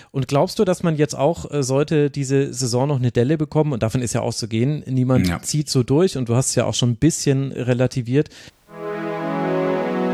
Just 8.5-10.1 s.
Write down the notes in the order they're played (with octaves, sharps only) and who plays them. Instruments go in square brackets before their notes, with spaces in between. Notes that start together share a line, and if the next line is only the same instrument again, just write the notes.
[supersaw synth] E3 G#3
[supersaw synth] F#3 [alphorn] C#4
[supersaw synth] F#3 [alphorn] B3